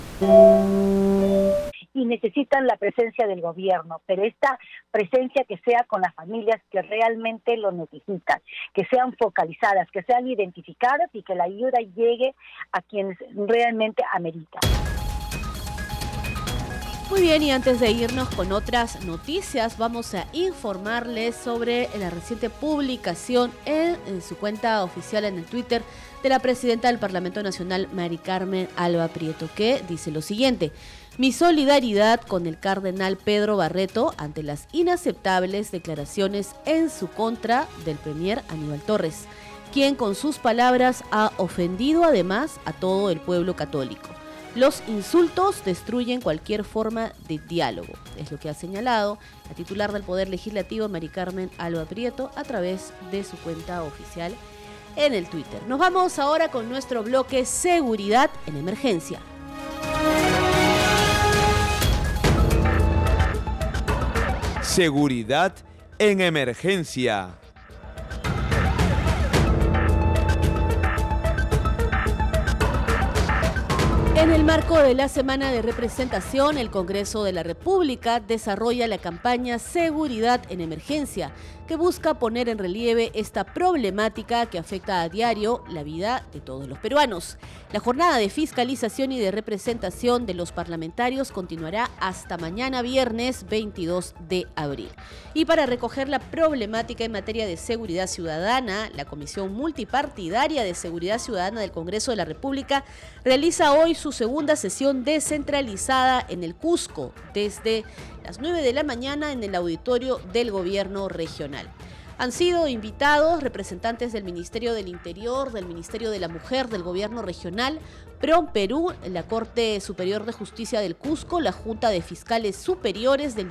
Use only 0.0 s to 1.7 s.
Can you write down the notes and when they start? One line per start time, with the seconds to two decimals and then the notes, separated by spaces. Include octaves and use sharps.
0.22 G3 F#4 G4 E5
1.18 E2 D5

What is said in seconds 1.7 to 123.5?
y necesitan la presencia del gobierno, pero esta presencia que sea con las familias que realmente lo necesitan, que sean focalizadas, que sean identificadas y que la ayuda llegue a quienes realmente ameritan. Muy bien, y antes de irnos con otras noticias, vamos a informarles sobre la reciente publicación en, su cuenta oficial en el Twitter de la presidenta del Parlamento Nacional, Mari Carmen Alba Prieto, que dice lo siguiente. Mi solidaridad con el cardenal Pedro Barreto ante las inaceptables declaraciones en su contra del premier Aníbal Torres, quien con sus palabras ha ofendido además a todo el pueblo católico. Los insultos destruyen cualquier forma de diálogo, es lo que ha señalado la titular del Poder Legislativo, Mari Carmen Alba Prieto, a través de su cuenta oficial en el Twitter. Nos vamos ahora con nuestro bloque Seguridad en Emergencia. Seguridad en Emergencia. En el marco de la semana de representación, el Congreso de la República desarrolla la campaña Seguridad en Emergencia, que busca poner en relieve esta problemática que afecta a diario la vida de todos los peruanos. La jornada de fiscalización y de representación de los parlamentarios continuará hasta mañana viernes 22 de abril. Y para recoger la problemática en materia de seguridad ciudadana, la Comisión Multipartidaria de Seguridad Ciudadana del Congreso de la República realiza hoy su segunda sesión descentralizada en el Cusco desde las 9 de la mañana en el auditorio del gobierno regional. Han sido invitados representantes del Ministerio del Interior, del Ministerio de la Mujer, del Gobierno Regional, PROM Perú, la Corte Superior de Justicia del Cusco, la Junta de Fiscales Superiores del